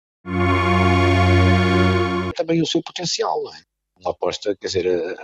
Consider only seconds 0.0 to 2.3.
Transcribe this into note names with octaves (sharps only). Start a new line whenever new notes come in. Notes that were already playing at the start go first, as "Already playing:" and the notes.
F#2 F4 C#6